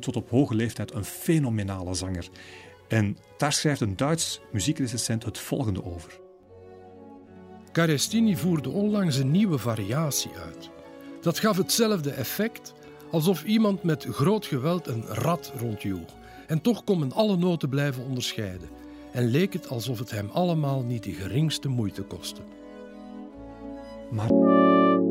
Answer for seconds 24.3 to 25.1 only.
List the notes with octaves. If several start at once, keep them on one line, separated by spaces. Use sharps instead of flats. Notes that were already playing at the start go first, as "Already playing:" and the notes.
Already playing: A2 F#3 A3 C#4
D5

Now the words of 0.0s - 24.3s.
tot op hoge leeftijd een fenomenale zanger. En daar schrijft een Duits muziekrecensent het volgende over. Carestini voerde onlangs een nieuwe variatie uit. Dat gaf hetzelfde effect alsof iemand met groot geweld een rat rondjoeg. En toch kon men alle noten blijven onderscheiden. En leek het alsof het hem allemaal niet de geringste moeite kostte. Maar